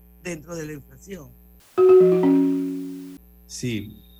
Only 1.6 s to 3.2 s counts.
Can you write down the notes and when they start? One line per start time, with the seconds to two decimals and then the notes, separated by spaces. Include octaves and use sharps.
1.78 F#4
1.89 F#4
2.00 F3
2.12 E4
2.23 C#4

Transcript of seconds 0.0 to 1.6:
dentro de la inflación?